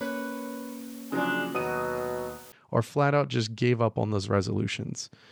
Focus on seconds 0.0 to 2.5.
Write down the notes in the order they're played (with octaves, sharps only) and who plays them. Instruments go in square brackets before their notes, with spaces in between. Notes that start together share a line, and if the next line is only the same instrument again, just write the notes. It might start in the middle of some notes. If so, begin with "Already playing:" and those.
[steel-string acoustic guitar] A#3 C#4 C#5 [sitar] B4
[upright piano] C#3 F3 F#3 [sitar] G#3 D4
[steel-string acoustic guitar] D#2 F#5 [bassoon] B2 [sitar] F#3 [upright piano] D#6 D#7